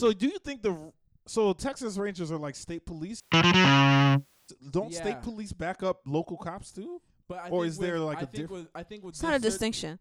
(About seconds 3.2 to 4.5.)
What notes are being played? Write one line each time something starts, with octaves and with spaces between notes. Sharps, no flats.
E3
F3
F#3
C#3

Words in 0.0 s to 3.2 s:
So do you think the so Texas Rangers are like state police?